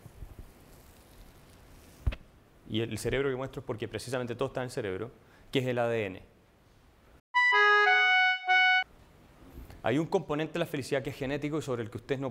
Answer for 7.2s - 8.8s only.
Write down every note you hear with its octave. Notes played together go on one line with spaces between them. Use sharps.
B5
G#4
F#5
F#5